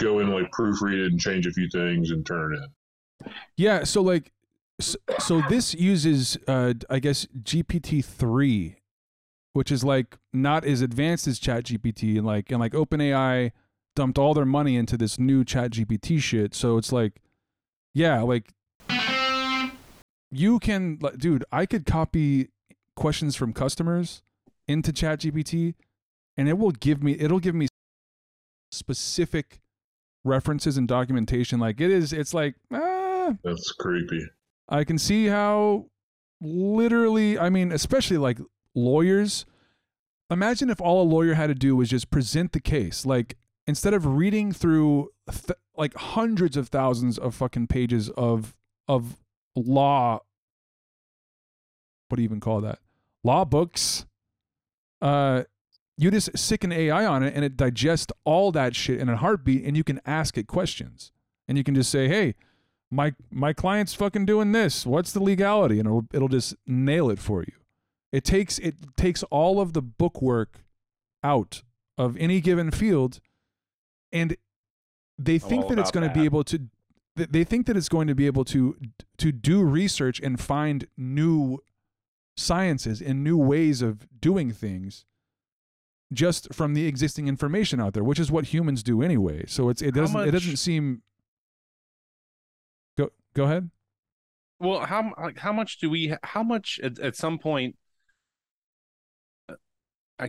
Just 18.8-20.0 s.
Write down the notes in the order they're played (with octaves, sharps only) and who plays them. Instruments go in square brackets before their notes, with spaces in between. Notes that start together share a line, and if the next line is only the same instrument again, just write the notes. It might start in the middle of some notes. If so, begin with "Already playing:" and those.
[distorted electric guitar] B3
A3
C4